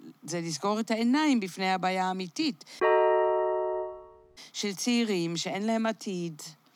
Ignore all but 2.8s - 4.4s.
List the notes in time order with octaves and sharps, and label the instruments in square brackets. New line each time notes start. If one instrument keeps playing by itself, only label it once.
[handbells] F#4 A4 D#5 A#5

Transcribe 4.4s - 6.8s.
של צעירים שאין להם עתיד,